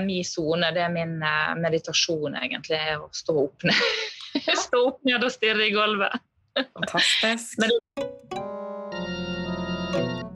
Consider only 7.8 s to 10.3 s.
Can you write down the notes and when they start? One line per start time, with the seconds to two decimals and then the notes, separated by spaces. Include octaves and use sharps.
7.97 C#4 B4
8.32 G3 G#3 F#4 G5
8.92 F1 F3 F#3 A#5 F6
9.45 E4 D#5
9.93 B2 E3 A3 C#5